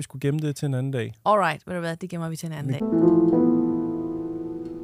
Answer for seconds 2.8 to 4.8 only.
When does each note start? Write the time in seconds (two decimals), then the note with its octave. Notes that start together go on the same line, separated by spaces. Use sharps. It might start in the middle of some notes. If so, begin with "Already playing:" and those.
Already playing: A3 B3
2.92 E3
3.01 F3
3.33 B3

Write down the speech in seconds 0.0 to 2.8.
vi skulle gemme det til en anden dag. Alright, ved du hvad, det gemmer vi til en anden Vi dag.